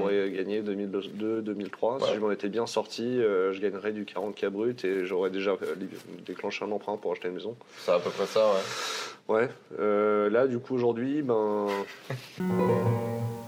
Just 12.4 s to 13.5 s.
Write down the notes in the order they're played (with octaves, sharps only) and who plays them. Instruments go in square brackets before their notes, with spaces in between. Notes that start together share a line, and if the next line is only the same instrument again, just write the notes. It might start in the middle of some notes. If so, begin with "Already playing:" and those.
Already playing: [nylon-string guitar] F#3
A#2
B4
A#2 A#4
A#2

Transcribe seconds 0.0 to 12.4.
pourrais gagner 2002, 2003. Ouais. Si je m'en étais bien sorti, euh, je gagnerais du 40K brut et j'aurais déjà déclenché un emprunt pour acheter une maison. C'est à peu près ça, ouais. Ouais. Euh, là, du coup, aujourd'hui, ben,